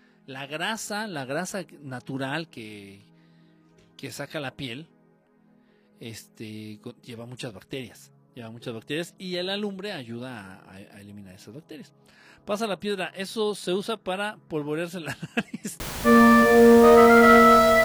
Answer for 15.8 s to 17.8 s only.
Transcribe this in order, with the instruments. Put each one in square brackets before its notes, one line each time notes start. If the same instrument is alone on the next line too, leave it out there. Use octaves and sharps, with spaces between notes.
[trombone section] A#3 [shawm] D5
[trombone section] A#3
[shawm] D#5
E5
F5
E5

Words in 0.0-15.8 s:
La grasa, la grasa natural que, que saca la piel, este, lleva muchas bacterias. Lleva muchas bacterias y la alumbre ayuda a, eliminar esas bacterias. Pasa la piedra, eso se usa para polvorearse la nariz.